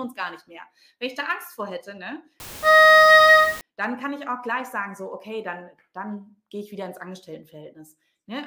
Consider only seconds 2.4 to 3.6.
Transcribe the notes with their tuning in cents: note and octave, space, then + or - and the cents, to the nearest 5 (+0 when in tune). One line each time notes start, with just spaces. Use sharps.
D#5 +15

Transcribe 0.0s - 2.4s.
uns gar nicht mehr. Wenn ich da Angst vor hätte, ne,